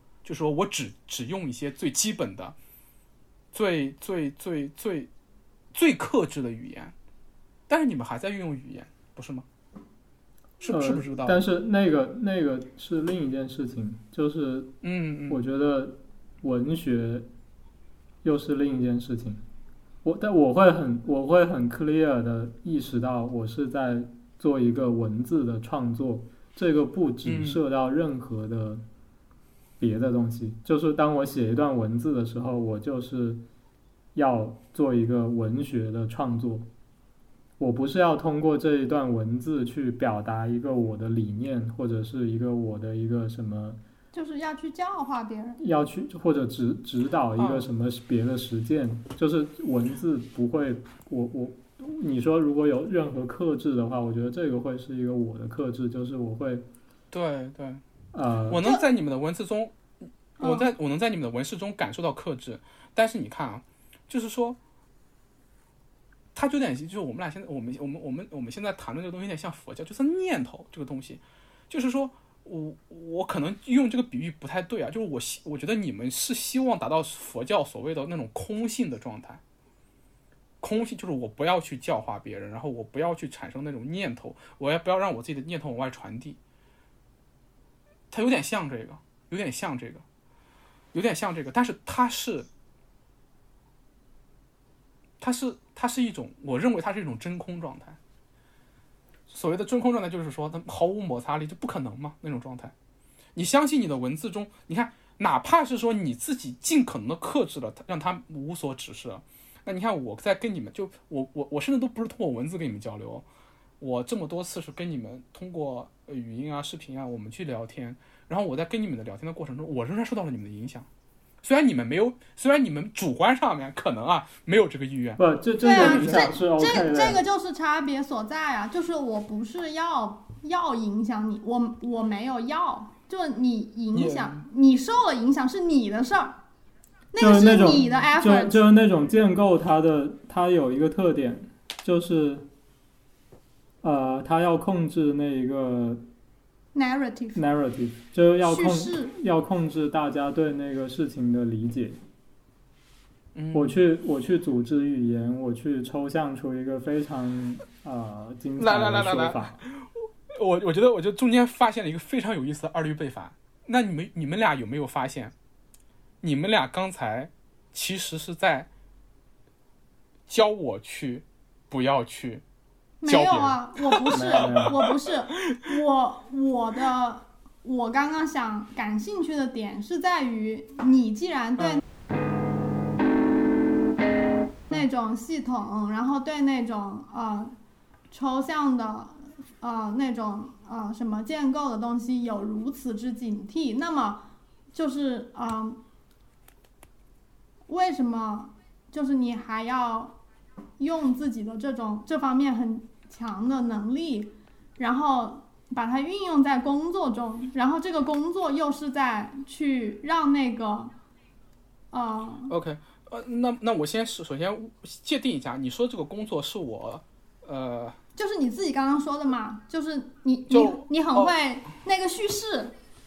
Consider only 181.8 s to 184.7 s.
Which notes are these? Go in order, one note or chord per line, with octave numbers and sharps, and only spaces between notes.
G#2 D3 B3
A3 C4 D4 D#4 F#4
A2 C4 D4 G#4 B4 D#5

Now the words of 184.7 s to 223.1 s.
那种系统，然后对那种呃抽象的呃那种呃什么建构的东西有如此之警惕，那么就是嗯、呃为什么就是你还要用自己的这种这方面很强的能力，然后把它运用在工作中，然后这个工作又是在去让那个，呃，OK，呃，那那我先首首先界定一下，你说这个工作是我，呃，就是你自己刚刚说的嘛，就是你你就你很会那个叙事，